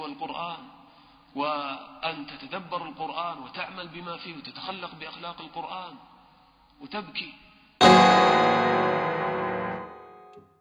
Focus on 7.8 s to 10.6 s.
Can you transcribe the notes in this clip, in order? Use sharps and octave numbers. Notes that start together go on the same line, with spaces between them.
A1 D#2 F#3 F#4 G#4 C5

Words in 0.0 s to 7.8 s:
القرآن وأن تتدبر القرآن وتعمل بما فيه وتتخلق بأخلاق القرآن وتبكي.